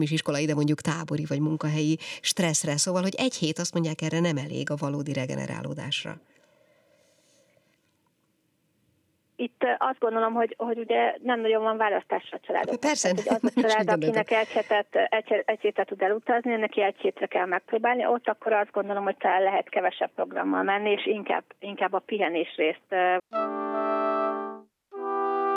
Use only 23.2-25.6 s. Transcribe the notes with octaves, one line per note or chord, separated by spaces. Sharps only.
A3 D4 G4 E5
E5
B3 E4 G4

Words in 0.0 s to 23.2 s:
is iskolai, de mondjuk tábori vagy munkahelyi stresszre. Szóval, hogy egy hét azt mondják erre nem elég a valódi regenerálódásra. Itt azt gondolom, hogy, hogy ugye nem nagyon van választás a családok. Persze. Tehát, hogy az a család, akinek egy egy, egy hétet tud elutazni, neki egy hétre kell megpróbálni, ott akkor azt gondolom, hogy talán lehet kevesebb programmal menni, és inkább, inkább a pihenés részt,